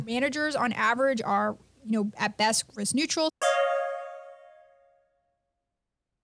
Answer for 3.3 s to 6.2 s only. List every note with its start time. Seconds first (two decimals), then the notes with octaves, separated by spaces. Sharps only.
3.42 C#5 D#5 F5